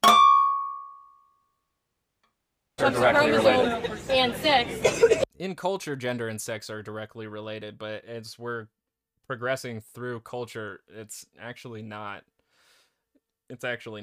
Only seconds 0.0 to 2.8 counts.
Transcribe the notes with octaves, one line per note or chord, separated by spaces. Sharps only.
C#6 D6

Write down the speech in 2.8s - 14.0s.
comes to directly chromosome and sex, in culture, gender and sex are directly related, but as we're progressing through culture, it's actually not. It's actually